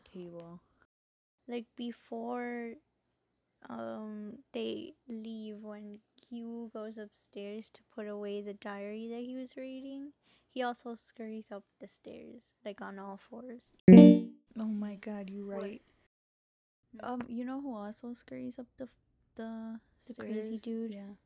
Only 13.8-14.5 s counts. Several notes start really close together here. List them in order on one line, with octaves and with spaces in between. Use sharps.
F#3 A#3 D4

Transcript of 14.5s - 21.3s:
Oh my god, you're right. Um, you know who also scurries up the the, The crazy dude? Yeah.